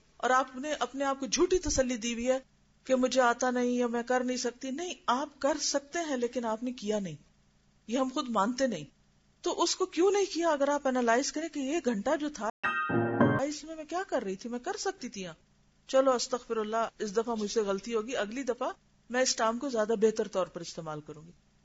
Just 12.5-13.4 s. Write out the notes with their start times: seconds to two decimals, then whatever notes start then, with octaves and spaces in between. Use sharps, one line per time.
12.64 D#6 F6 G6 A#6 E7
12.89 A1 A#2 F4
13.20 G#2 B2 D3 C#5 C6 G6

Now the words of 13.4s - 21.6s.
اس میں میں کیا کر رہی تھی؟ میں کر سکتی تھی۔ ہاں۔ چلو استغفر اللہ اس دفعہ مجھ سے غلطی ہوگی۔ اگلی دفعہ میں اس ٹائم کو زیادہ بہتر طور پر استعمال کروں گی۔